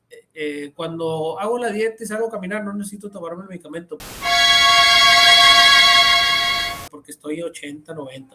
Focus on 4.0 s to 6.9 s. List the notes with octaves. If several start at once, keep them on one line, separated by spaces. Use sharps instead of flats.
F5 C#6 G#6 B6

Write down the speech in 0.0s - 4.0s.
eh, cuando hago la dieta y salgo a caminar, no necesito tomarme el medicamento